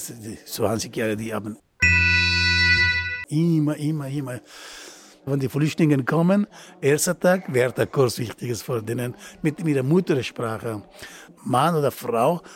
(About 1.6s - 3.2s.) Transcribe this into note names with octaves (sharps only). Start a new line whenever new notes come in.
F2 B4 B6 D#7 E7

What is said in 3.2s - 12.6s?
immer, immer, immer wenn die Flüchtlinge kommen, erster Tag wäre der Kurs wichtiges für denen mit ihrer Muttersprache. Mann oder Frau